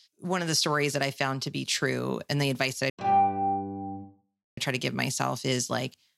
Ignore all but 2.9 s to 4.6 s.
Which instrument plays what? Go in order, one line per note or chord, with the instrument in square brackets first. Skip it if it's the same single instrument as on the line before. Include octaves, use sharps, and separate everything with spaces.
[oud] G2 G4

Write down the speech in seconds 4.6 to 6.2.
try to give myself is like